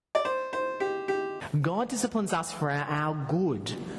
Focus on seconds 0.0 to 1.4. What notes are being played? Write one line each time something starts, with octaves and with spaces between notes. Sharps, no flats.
D5
C5
C5
G4
G4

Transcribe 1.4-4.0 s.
God disciplines us for our good.